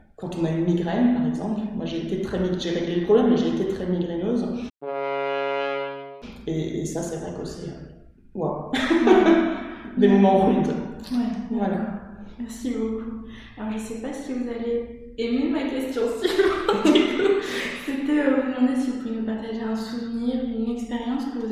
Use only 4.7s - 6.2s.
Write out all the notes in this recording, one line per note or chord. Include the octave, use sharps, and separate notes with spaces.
C#3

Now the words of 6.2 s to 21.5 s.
Et, et ça, c'est vrai que c'est, waouh, des moments rudes. Ouais, voilà. Merci beaucoup. Alors, je sais pas si vous allez aimer ma question suivante. C'était euh, vous demander si vous pouvez nous partager un souvenir, une expérience que vous